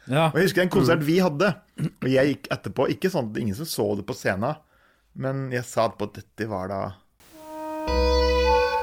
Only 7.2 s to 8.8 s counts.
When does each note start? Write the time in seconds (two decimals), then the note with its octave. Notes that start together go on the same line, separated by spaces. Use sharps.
7.32 D#4
7.88 C2 B4
8.45 C#5 A5